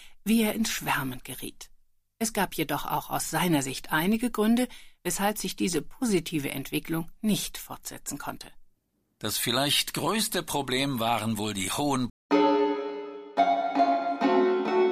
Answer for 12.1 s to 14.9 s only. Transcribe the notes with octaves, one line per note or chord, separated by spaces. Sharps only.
D4 G#4 A4 C#5
C#4 F5 F#5
C#4 F4 F5
A3 C4 C#4 F#4
A3 F#4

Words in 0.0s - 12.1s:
wie er ins Schwärmen geriet. Es gab jedoch auch aus seiner Sicht einige Gründe, weshalb sich diese positive Entwicklung nicht fortsetzen konnte. Das vielleicht größte Problem waren wohl die hohen